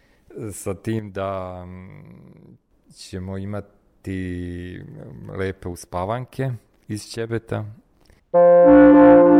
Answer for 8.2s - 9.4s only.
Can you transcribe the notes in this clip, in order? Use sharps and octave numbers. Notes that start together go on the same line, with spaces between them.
F3
D4
F3
D4